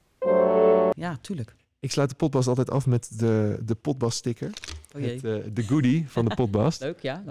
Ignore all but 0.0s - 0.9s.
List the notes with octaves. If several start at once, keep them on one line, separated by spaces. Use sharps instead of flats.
G2 F#3 A3 C5
A4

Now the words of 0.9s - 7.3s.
Ja, tuurlijk. Ik sluit de potbast altijd af met de, de potbast sticker. Oh jee. Het, uh, de goodie van de potbast. Leuk, ja, dankjewel.